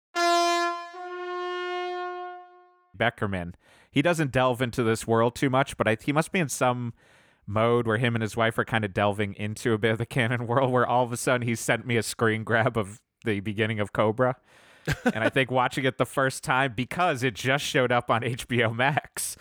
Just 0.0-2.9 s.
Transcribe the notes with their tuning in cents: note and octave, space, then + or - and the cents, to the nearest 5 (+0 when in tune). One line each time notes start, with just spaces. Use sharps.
F4 -25
F4 +45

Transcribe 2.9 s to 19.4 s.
beckerman he doesn't delve into this world too much but I, he must be in some mode where him and his wife are kind of delving into a bit of the Cannon world where all of a sudden he sent me a screen grab of the beginning of cobra and i think watching it the first time because it just showed up on hbo max